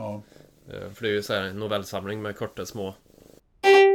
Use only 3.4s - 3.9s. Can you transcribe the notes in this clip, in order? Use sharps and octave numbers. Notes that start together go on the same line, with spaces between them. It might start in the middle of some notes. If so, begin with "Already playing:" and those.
G4